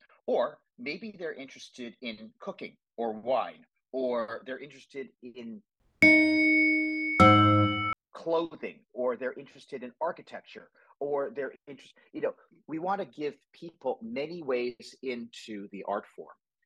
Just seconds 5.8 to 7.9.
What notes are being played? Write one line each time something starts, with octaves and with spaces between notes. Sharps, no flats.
D#4 C#7
G#2 C5 F#5 E6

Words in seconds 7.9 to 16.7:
clothing, or they're interested in architecture, or they're interested, you know, we want to give people many ways into the art form.